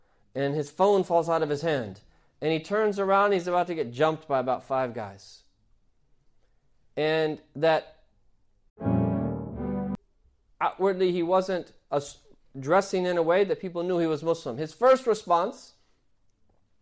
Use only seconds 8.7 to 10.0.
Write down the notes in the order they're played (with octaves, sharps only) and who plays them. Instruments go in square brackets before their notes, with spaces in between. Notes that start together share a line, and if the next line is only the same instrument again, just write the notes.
[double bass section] F2 A#2 G3 A3 C#4
D#2
D2 G3 B3